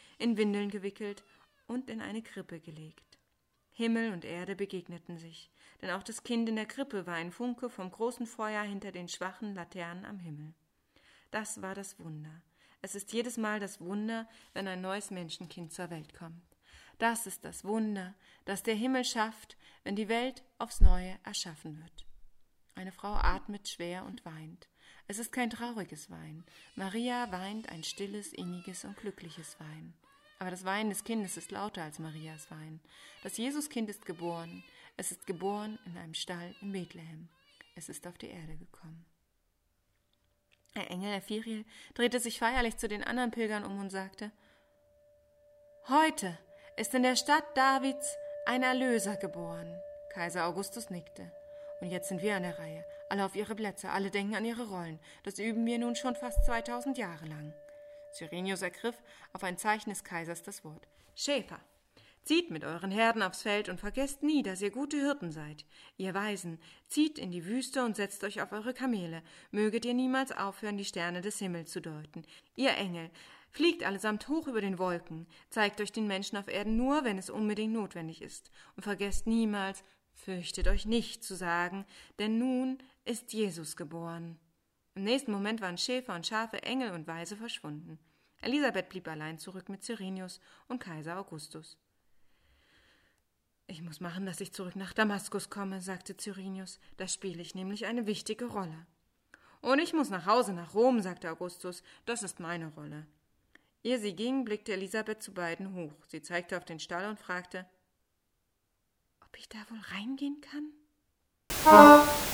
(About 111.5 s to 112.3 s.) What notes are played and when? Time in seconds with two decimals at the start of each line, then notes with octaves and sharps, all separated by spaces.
111.66 D#4
111.71 G#3
111.77 D4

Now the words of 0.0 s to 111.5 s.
in Windeln gewickelt und in eine Krippe gelegt. Himmel und Erde begegneten sich, denn auch das Kind in der Krippe war ein Funke vom großen Feuer hinter den schwachen Laternen am Himmel. Das war das Wunder. Es ist jedes Mal das Wunder, wenn ein neues Menschenkind zur Welt kommt. Das ist das Wunder, das der Himmel schafft, wenn die Welt aufs Neue erschaffen wird. Eine Frau atmet schwer und weint. Es ist kein trauriges Wein. Maria weint ein stilles, inniges und glückliches Wein. Aber das Weinen des Kindes ist lauter als Marias Wein. Das Jesuskind ist geboren. Es ist geboren in einem Stall in Bethlehem. Es ist auf die Erde gekommen. Der Engel Ephiriel drehte sich feierlich zu den anderen Pilgern um und sagte Heute ist in der Stadt Davids ein Erlöser geboren. Kaiser Augustus nickte. Und jetzt sind wir an der Reihe. Alle auf ihre Plätze, alle denken an ihre Rollen. Das üben wir nun schon fast 2000 Jahre lang. Cyrenius ergriff auf ein Zeichen des Kaisers das Wort. Schäfer, Zieht mit euren Herden aufs Feld und vergesst nie, dass ihr gute Hirten seid. Ihr Weisen, zieht in die Wüste und setzt euch auf eure Kamele. Möget ihr niemals aufhören, die Sterne des Himmels zu deuten. Ihr Engel, fliegt allesamt hoch über den Wolken, zeigt euch den Menschen auf Erden nur, wenn es unbedingt notwendig ist. Und vergesst niemals, fürchtet euch nicht zu sagen, denn nun ist Jesus geboren. Im nächsten Moment waren Schäfer und Schafe, Engel und Weise verschwunden. Elisabeth blieb allein zurück mit Cyrenius und Kaiser Augustus. Ich muss machen, dass ich zurück nach Damaskus komme, sagte Cyrenius. Da spiele ich nämlich eine wichtige Rolle. Und ich muss nach Hause nach Rom, sagte Augustus. Das ist meine Rolle. Ehe sie ging, blickte Elisabeth zu beiden hoch. Sie zeigte auf den Stall und fragte, ob ich da wohl reingehen kann?